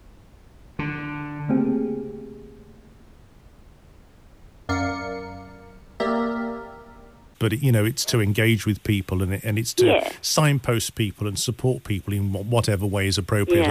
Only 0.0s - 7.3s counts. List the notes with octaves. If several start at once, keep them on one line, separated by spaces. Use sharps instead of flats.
D3
C#3 A3 A#3 C4 G4 G#4
F#2 A#4 D5 F5 C#7
A#3 G4 A#4 D5 E5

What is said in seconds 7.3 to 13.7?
But you know, it's to engage with people and it, and it's to yeah. signpost people and support people in whatever way is appropriate yeah.